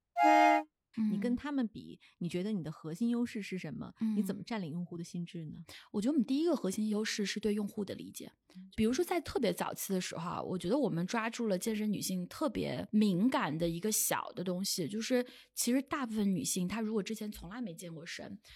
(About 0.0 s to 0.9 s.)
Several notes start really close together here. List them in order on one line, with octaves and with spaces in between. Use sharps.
F5 G#5 D#4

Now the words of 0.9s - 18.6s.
你跟他们比，你觉得你的核心优势是什么？你怎么占领用户的心智呢？我觉得我们第一个核心优势是对用户的理解。比如说在特别早期的时候，我觉得我们抓抓住了健身女性特别敏感的一个小的东西，就是其实大部分女性，她如果之前从来没健过身，